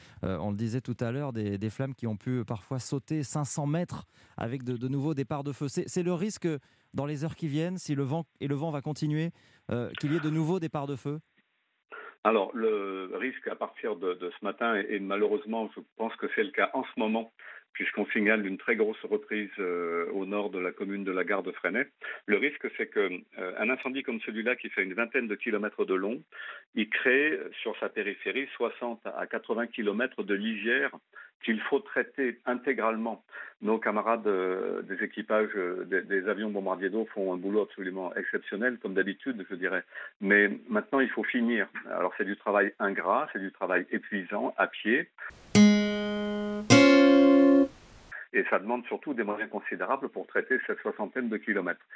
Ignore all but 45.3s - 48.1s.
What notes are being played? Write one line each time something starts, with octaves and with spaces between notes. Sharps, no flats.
G#3
C#4 F4 C5